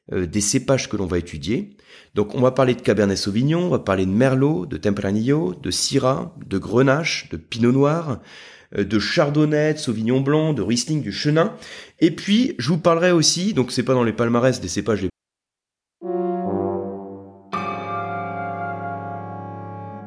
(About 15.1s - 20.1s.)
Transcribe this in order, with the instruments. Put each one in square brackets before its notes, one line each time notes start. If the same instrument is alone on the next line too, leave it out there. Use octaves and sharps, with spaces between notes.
[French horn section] F#3 F4
[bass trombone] G2
[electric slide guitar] G#2 F3 G3 [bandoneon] D3 C#4 [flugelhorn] F5 [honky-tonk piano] D6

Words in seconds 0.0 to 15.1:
euh, des cépages que l'on va étudier. Donc, on va parler de Cabernet Sauvignon, on va parler de Merlot, de Tempranillo, de Syrah, de Grenache, de Pinot Noir, de Chardonnay, de Sauvignon Blanc, de Riesling, du Chenin. Et puis, je vous parlerai aussi, donc c'est pas dans les palmarès des cépages les